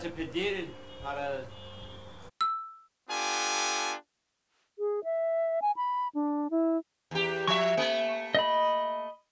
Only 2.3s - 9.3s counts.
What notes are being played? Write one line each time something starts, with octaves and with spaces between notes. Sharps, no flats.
E6
B3 D4 F4 G4 A4 G#5
G#4
E5
G#5
B5
D4
E4
E2 G4
F3 E5 C#6
A3 A#3
D#5 B5